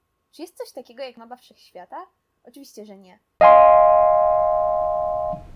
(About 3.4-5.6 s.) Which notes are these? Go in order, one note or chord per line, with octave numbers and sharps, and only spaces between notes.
D#5 F5 G#5 C6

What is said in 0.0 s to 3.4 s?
Czy jest coś takiego jak mapa wszechświata? Oczywiście, że nie.